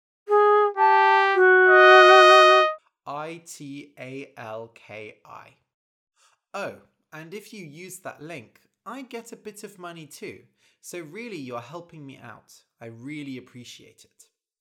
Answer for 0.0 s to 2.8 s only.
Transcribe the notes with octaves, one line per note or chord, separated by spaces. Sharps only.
G#4
G4 A5
F#4
D#5